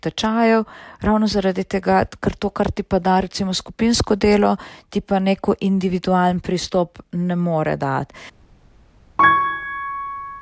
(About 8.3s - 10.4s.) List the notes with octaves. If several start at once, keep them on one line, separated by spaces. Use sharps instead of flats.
C#6 G#6